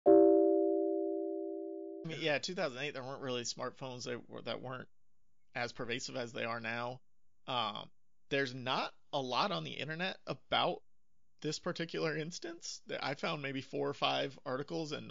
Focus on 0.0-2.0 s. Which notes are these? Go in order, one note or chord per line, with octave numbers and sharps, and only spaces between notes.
E4 G4 D5 F5